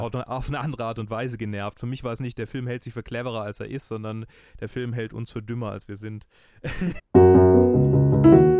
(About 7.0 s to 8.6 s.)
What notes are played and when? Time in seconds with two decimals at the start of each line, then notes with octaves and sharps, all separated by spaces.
7.14 F#2 F#4
7.34 F#2
7.54 B3
7.74 C#2
7.93 C#2
8.12 C#2
8.24 E4
8.32 D#2 F#4